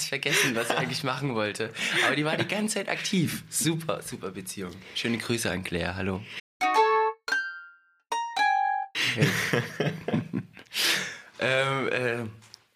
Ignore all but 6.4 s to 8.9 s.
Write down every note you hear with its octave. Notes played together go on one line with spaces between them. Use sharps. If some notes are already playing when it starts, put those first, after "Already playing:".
D#4 F#4
A4 C#5 A5
F6 G6
A#5
G5 G#5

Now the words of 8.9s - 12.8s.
Hey. ähm, äh,